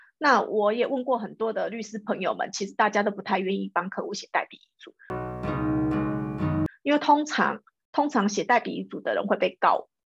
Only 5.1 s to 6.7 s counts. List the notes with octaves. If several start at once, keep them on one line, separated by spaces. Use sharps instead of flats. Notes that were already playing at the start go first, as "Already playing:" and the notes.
Already playing: B1 B2 B3
C#2 B2 B3 D#4
B1 B2 G#3
F#2 D#3 B3 D#4